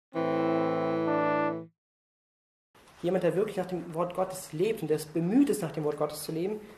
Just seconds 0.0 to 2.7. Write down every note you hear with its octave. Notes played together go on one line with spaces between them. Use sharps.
A2 E3 C4
D4